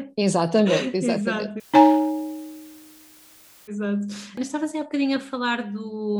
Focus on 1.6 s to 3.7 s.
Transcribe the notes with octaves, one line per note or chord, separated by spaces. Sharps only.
D#4 C#5 G#5 A#5